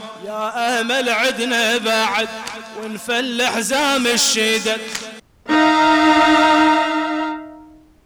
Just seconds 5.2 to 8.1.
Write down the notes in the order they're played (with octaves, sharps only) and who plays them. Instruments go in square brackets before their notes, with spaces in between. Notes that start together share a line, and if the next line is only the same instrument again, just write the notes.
[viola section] D#4 E5 F5 A#5